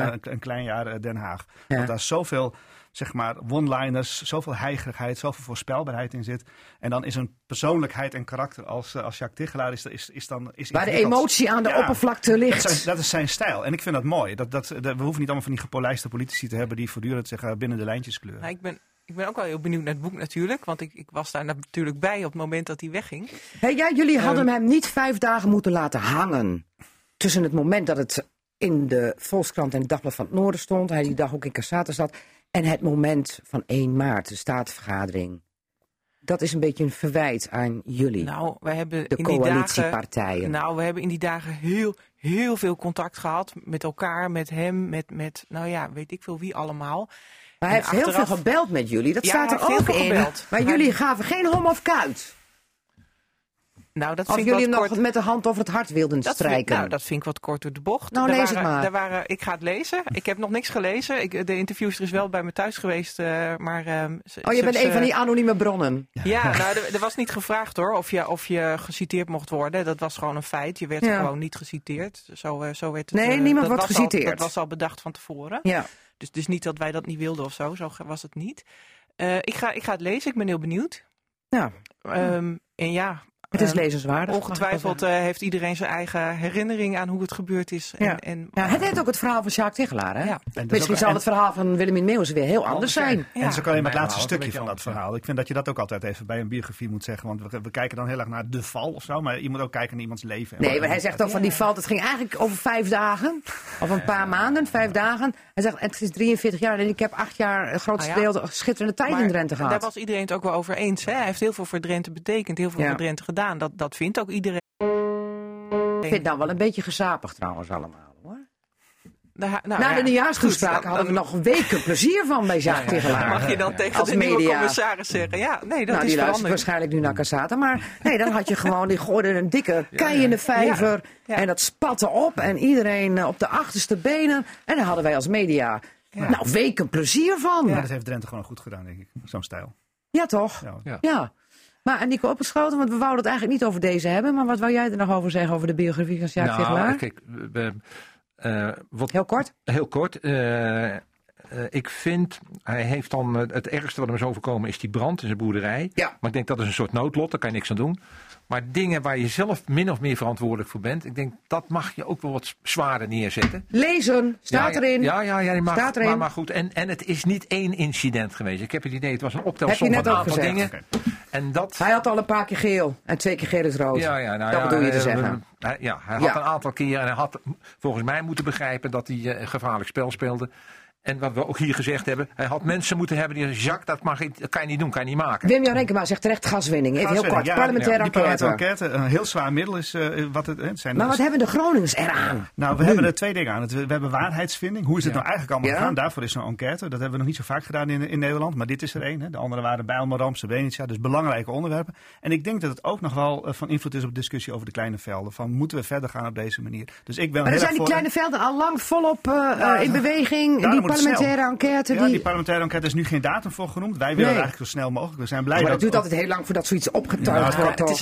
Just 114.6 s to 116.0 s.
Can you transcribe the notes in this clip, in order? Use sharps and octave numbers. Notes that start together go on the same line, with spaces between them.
G#3
G#3